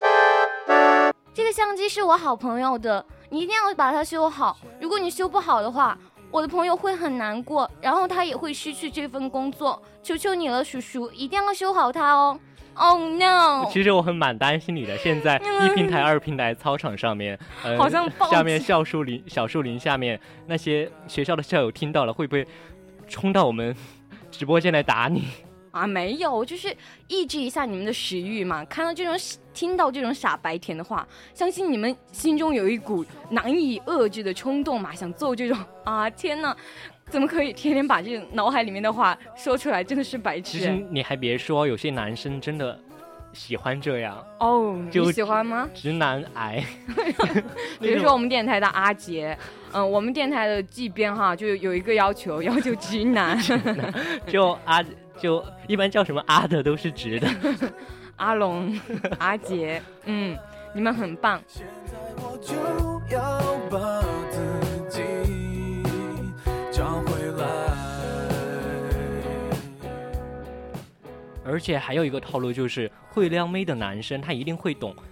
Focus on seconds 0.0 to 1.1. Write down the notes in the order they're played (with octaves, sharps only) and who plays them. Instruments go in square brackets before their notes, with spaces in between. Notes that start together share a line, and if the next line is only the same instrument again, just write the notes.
[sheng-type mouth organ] G#4 A4 C5 D5 E5 G5
D4 F#4 A4 C#5 D5 E5